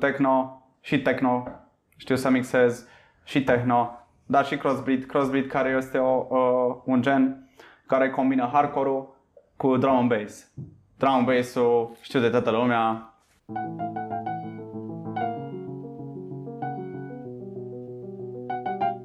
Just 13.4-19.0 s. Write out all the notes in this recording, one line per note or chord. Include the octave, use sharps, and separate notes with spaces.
A2
F#5
E3
A2 F5
A3 F#5
A2 F5 G5
E3 F#5
A2
A3
A2
E3
A2
F#5
A#3 F5
C#3
F#3
C#3
A#3
C#3
F#3
C#3
A#3
C#3 F#5
F#3
C#3
B3
B2
G3
B2
B3
B2
G3
B2
B3
B2 F#5
G3 F#5
B2 F5 G5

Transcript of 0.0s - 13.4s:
techno și techno, știu să mixez și techno, dar și crossbreed, crossbreed care este o, uh, un gen care combină hardcore-ul cu drum and bass. Drum and bass-ul știu de toată lumea,